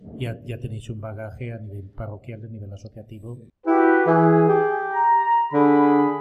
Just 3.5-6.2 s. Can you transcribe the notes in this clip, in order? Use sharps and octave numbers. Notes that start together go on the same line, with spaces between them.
E4 F#4 G4 B4
E3 G#4
G4
A#5
D3 G#4 B5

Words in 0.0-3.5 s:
ya, ya tenéis un bagaje a nivel parroquial, a nivel asociativo.